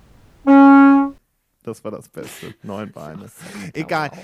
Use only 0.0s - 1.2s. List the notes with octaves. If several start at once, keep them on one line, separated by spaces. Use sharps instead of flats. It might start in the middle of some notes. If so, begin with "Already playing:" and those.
C#4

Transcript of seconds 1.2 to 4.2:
Das war das Beste. Neun Beine. Egal.